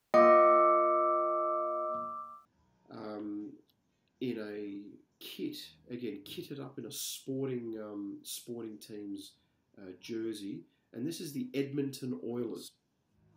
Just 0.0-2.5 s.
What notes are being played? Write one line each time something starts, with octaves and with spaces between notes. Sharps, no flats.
A#3 F4 D#5 F#5 D6 E6